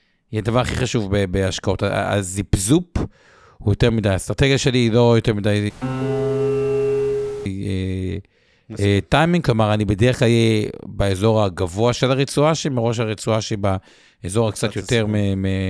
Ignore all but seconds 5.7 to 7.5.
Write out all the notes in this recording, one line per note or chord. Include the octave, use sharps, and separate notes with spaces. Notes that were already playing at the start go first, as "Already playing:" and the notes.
C3 G5
G#4
G#4
G#4
G#4
G#4
G5
C5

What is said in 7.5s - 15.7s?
אה, אה, טיימינג, כלומר, אני בדרך כלל אהיה באזור הגבוה של הרצועה שלי, מראש הרצועה שלי באזור הקצת קצת יותר, מ- מ-